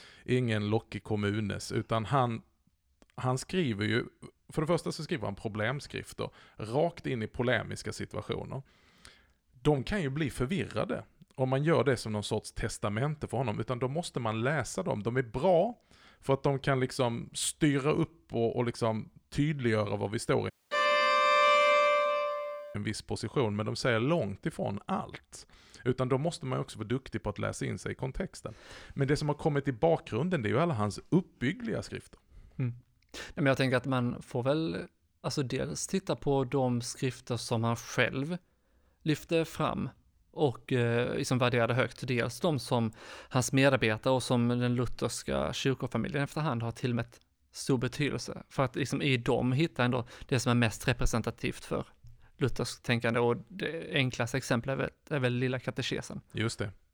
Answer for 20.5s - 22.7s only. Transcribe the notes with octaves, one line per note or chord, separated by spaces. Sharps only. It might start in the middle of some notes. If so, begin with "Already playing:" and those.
C5 D5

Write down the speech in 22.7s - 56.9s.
en viss position, men de säger långt ifrån allt. Utan då måste man ju också vara duktig på att läsa in sig i kontexten. Men det som har kommit i bakgrunden, det är ju alla hans uppbyggliga skrifter. Mm. Nej, Men jag tänker att man får väl, alltså dels titta på de skrifter som han själv lyfte fram och eh, liksom värderade högt. Dels de som hans medarbetare och som den lutherska kyrkofamiljen efterhand har tillmätt stor betydelse. För att liksom i dem hitta ändå det som är mest representativt för lutherskt tänkande och det enklaste exemplet är väl, är väl lilla katekesen Just det.